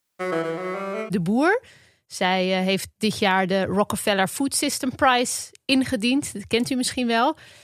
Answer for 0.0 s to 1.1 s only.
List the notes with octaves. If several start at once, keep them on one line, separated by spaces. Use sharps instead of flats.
F#3
E3
E3
F#3
G3
A3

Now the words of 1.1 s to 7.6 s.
de Boer. Zij uh, heeft dit jaar de Rockefeller Food System Prize ingediend. Dat kent u misschien wel.